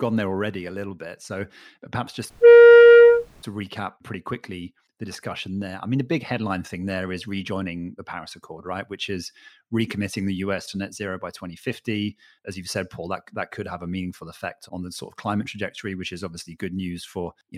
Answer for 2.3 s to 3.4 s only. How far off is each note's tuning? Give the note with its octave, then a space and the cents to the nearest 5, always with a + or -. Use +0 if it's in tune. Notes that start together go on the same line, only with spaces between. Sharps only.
A#4 +20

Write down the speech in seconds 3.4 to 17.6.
to recap pretty quickly the discussion there. I mean, the big headline thing there is rejoining the Paris Accord, right? Which is recommitting the US to net zero by 2050. As you've said, Paul, that that could have a meaningful effect on the sort of climate trajectory, which is obviously good news for you